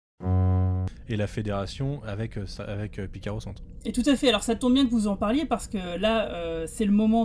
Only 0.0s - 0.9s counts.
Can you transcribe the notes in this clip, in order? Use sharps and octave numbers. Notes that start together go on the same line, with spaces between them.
F#2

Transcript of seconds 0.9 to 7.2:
et la Fédération avec, avec Picard au centre. Et tout à fait. Alors ça tombe bien que vous en parliez parce que là, euh, c'est le moment